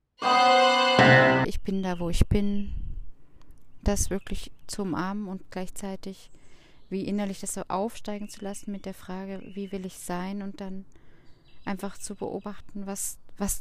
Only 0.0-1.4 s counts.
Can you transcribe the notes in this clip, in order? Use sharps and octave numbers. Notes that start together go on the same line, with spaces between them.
B3 C#4 C5 G5 D6 F#6
C2 C3 C4 F#5